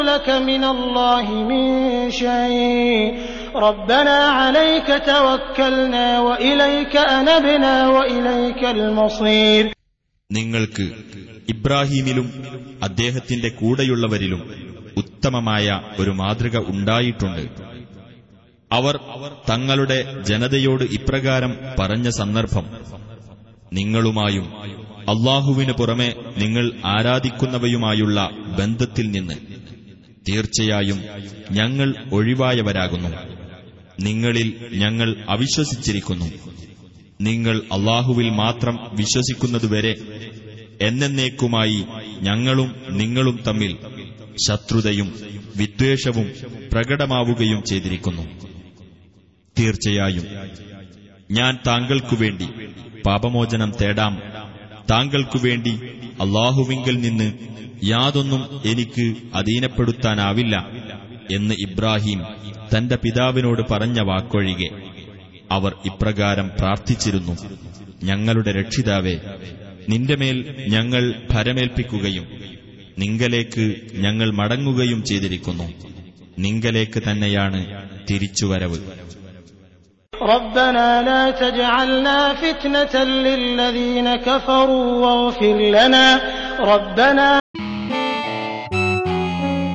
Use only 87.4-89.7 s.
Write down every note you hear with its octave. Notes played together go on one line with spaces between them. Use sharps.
G#3 E4
A#3 C4 D4 A4
A2 D#5 F#5
G2 F#4 E6
F2 G#4
C#4